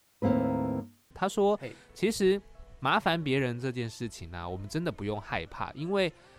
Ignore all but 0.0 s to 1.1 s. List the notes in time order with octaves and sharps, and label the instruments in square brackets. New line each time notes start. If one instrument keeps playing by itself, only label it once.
[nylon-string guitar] D#2 A2 F3 A#3 C4 B4